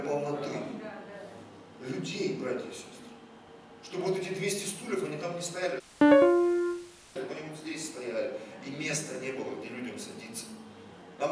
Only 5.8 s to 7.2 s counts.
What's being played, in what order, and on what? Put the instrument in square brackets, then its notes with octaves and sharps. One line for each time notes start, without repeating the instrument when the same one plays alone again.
[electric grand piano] D4
C#5
F4